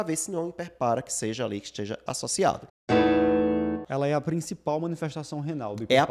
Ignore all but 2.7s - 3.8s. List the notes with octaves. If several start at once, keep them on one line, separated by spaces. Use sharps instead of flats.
E2 A3 D#4 E4 B4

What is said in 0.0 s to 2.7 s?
ver se não é um hiperpara que seja ali que esteja associado.